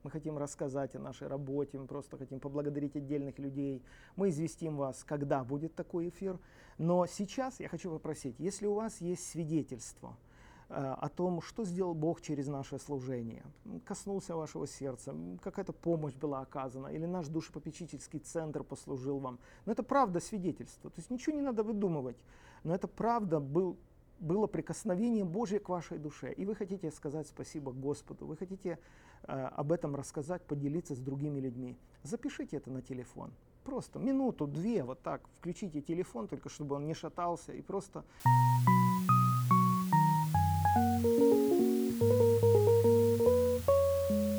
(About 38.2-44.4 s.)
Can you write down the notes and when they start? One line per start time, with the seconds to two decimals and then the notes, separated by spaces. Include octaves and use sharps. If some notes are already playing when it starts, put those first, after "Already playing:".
38.25 B2 A#5
38.67 F#3 B5
39.09 B2 D#6
39.51 F#3 C#6
39.93 D#3 A#5
40.34 F#2 G#5
40.65 G#5
40.76 A#3 F#5
41.04 A#4
41.18 C#4 A#4
41.32 G#4
41.51 F4
41.59 A#3 F#4
42.01 G#2 A#4
42.11 B4
42.20 A#4
42.43 G#2 A#4
42.55 G#4
42.67 A#4
42.84 A#3 A#4
43.20 A#4
43.26 F2 B4
43.68 F2 C#5
44.10 G#3